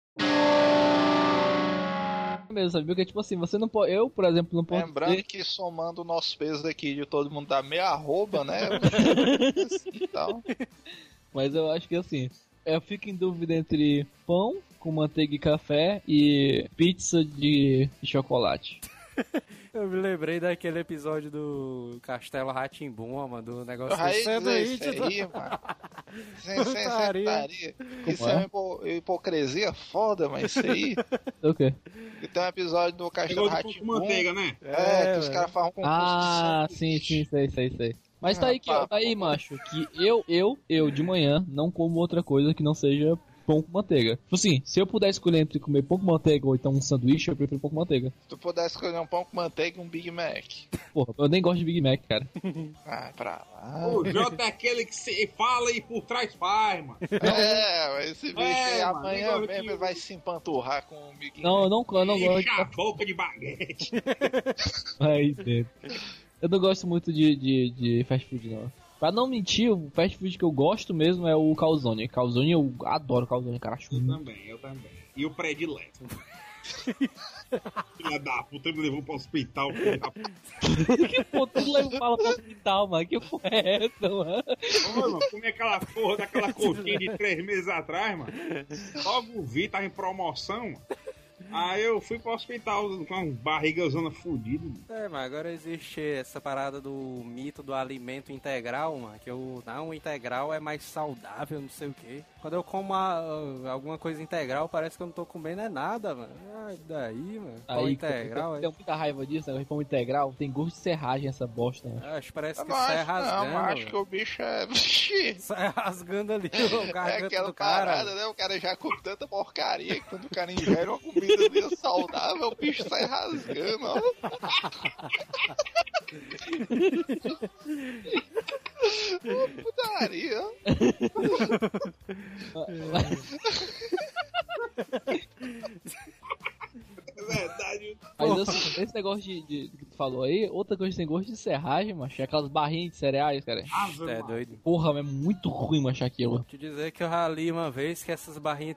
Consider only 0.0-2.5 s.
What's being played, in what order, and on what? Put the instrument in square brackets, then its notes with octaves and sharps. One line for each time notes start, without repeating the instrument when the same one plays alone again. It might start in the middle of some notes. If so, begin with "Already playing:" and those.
[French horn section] C3 D4 [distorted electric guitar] F#3 G#3